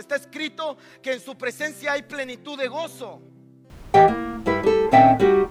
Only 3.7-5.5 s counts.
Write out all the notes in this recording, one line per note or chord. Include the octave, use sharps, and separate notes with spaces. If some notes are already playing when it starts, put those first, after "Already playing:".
E3 G4 D#5 G5
A#3
G2 G3 E4 B4
G3 A4
A#2 D#3 C4 C#4 E5 G5
G3 D#4 F#4 G4